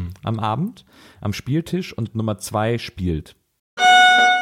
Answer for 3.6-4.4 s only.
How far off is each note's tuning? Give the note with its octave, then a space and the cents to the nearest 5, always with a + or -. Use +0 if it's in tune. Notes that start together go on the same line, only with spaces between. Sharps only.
F#5 -15